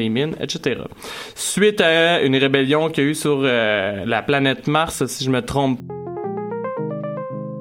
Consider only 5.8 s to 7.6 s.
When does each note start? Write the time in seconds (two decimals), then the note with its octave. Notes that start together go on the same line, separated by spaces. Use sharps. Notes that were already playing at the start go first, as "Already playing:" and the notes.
Already playing: F2 C3 F3
5.90 G#4
6.07 F4
6.17 G#4
6.24 A#2 F3 G#3 G4
6.37 G#4
6.51 A#4
6.64 C5
6.77 C3 D#3 G#3 A#4
6.91 D5
7.03 D5
7.17 C5
7.30 C3 D#3 G#3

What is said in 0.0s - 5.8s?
des mines, etc. Suite à une rébellion qu'il y a eu sur la planète Mars, si je me trompe